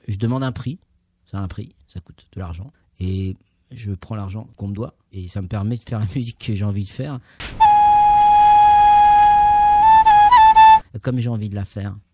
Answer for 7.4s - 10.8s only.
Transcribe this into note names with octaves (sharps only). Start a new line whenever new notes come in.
A5
G#5
A5
A5
G#5
B5
A5
A5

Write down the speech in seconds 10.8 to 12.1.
comme j'ai envie de la faire.